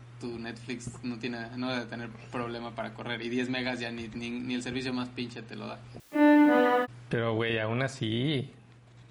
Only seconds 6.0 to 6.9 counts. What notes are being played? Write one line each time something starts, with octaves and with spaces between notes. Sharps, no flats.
D4
B3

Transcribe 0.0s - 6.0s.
tu Netflix no tiene no debe tener problema para correr y 10 megas ya ni, ni, ni el servicio más pinche te lo da.